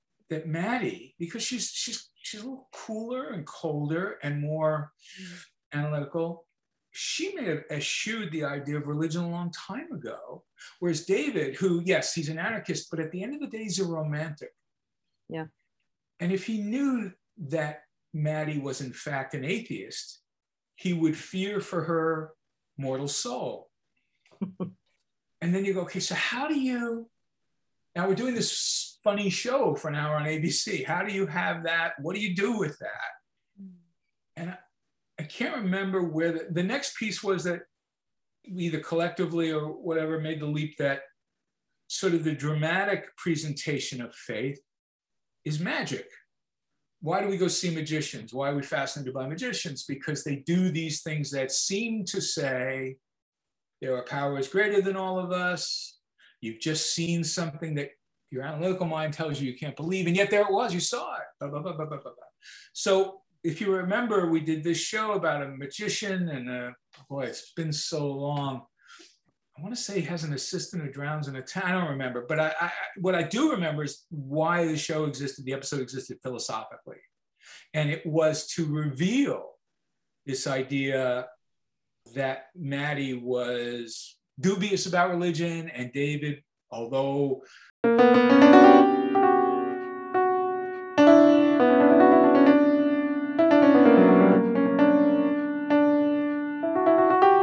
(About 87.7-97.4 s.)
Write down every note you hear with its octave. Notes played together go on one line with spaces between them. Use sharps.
A#3
B3
B3
C#4
D4
F#4
G4
G4
F#4
F#4
D4
E4
B3
C#4
D4
E4
F#4
E4
D4
C#4
D4
E4
D4
C#4
B3
A#3
F#3
F#3
G3
A#3
C#4
C#4
D4
D4
E4
F#4
E4
F#4
F#4
G4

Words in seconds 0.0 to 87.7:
that Maddie, because she's she's she's a little cooler and colder and more mm-hmm. analytical, she may have eschewed the idea of religion a long time ago. Whereas David, who, yes, he's an anarchist, but at the end of the day, he's a romantic. Yeah. And if he knew that Maddie was in fact an atheist, he would fear for her mortal soul. and then you go, okay, so how do you now we're doing this funny show for an hour on ABC. How do you have that? What do you do with that? Mm. And I, I can't remember where the, the next piece was that we either collectively or whatever made the leap that sort of the dramatic presentation of faith is magic. Why do we go see magicians? Why are we fascinated by magicians? Because they do these things that seem to say there are powers greater than all of us. You've just seen something that your analytical mind tells you you can't believe, and yet there it was. You saw it. Blah, blah, blah. So if you remember, we did this show about a magician, and uh, boy, it's been so long. I want to say he has an assistant who drowns in a tank. I don't remember, but I, I, what I do remember is why the show existed. The episode existed philosophically, and it was to reveal this idea that Maddie was dubious about religion, and David, although